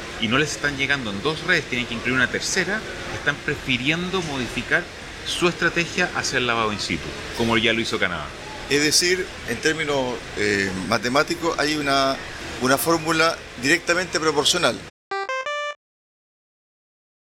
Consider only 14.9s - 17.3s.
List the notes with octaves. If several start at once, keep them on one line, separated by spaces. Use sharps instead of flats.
G4
C5
D5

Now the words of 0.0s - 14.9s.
y no les están llegando en dos redes, tienen que incluir una tercera, están prefiriendo modificar su estrategia hacia el lavado in situ, como ya lo hizo Canadá. Es decir, en términos eh, matemáticos, hay una, una fórmula directamente proporcional.